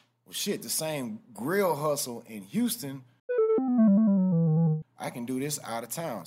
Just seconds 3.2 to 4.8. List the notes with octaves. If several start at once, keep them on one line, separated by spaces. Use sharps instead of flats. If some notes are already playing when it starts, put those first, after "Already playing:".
B4
A4
A4
C4
B3
A3
G3
A3
G3
F#3
E3
D#3
E3
D#3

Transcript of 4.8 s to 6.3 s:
I can do this out of town.